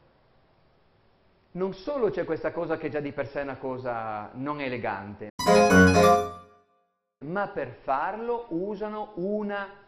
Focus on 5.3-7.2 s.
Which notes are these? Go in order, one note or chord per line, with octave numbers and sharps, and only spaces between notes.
B5
F3 G#3
G#5
F#2 F#5
G#5
F3 G#3
D6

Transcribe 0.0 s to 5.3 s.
Non solo c'è questa cosa che già di per sé è una cosa non elegante,